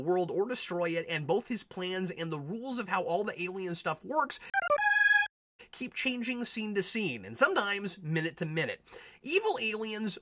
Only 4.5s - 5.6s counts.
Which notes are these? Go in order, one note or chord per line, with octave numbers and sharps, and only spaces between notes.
G5
F5
D5
G#5